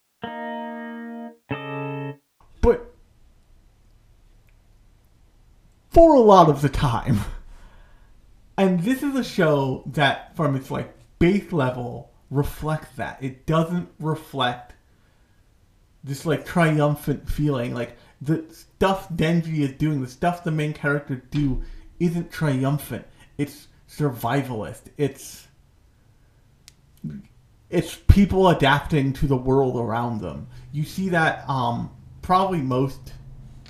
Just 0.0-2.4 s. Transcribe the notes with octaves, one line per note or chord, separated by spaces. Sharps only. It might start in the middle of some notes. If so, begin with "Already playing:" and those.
A#3 D#4
C#3 A4 D#5 D6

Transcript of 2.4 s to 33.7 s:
but for a lot of the time. And this is a show that from its like base level reflects that. It doesn't reflect this like triumphant feeling. Like the stuff Denji is doing, the stuff the main character do, isn't triumphant. It's survivalist. It's it's people adapting to the world around them. You see that um, probably most